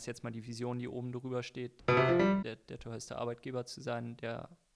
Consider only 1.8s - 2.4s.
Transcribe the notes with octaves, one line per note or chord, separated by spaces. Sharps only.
B2
C3
F3
G3